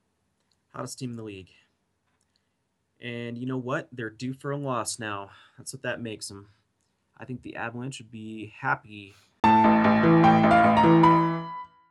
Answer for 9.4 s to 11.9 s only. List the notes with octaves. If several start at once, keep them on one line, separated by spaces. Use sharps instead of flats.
A2 A5
A1
A1
E3
A2 G5
A1
F5
A1
A#5
E3
B5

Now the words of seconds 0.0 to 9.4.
Hottest team in the league. And you know what? They're due for a loss now. That's what that makes them. I think the Avalanche would be happy